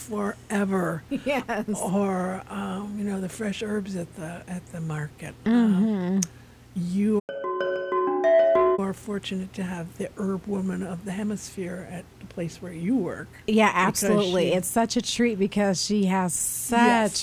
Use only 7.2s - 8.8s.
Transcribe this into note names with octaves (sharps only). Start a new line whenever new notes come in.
C#5
F#4
C#5
C#5
F#4
D4
E5
C#5
F#4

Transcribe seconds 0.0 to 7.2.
forever. yes. or um, you know the fresh herbs at the at the market. Mm-hmm. Um, you